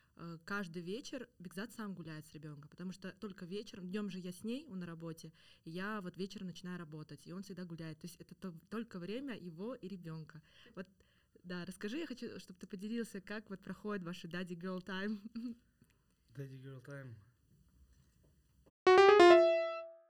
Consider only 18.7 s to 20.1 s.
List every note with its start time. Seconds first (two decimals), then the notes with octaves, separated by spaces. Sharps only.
18.87 F#4
18.98 G4
19.09 G#4
19.20 F4
19.31 E5